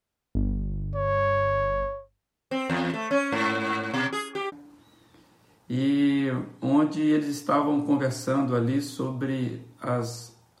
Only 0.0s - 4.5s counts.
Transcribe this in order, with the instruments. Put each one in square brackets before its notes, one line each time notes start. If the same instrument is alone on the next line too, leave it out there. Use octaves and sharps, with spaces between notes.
[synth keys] G1
[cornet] C#5
[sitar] C4
E2
A3
C#4
G#2
B2
G#4
G4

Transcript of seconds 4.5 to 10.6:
e onde eles estavam conversando ali sobre as,